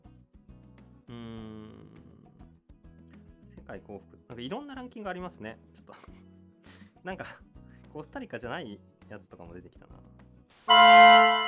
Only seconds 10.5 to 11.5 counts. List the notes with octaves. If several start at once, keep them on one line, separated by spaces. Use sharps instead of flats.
A3 F5 B5 C6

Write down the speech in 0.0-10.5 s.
うーん。世界幸福。なんかいろんなランキングありますね。ちょっと。なんかコスタリカじゃないやつとかも出てきたな。